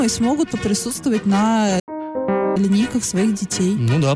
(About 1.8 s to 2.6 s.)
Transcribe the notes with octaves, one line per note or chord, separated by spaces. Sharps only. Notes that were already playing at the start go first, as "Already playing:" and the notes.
D#4
C4
G3
D#4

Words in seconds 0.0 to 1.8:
и смогут поприсутствовать на